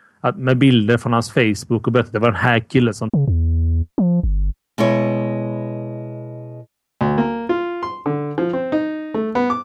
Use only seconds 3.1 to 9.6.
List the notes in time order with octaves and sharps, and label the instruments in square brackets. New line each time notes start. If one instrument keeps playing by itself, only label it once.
[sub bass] C#3
E2
F3
G1
[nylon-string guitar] B2 G#3 E4 C#5
[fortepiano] D2
A#3
F4
C6
D3
F3
C4
D#4
A3
B3
D6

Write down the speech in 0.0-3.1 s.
Att, med bilder från hans Facebook och berätta att det var den här killen som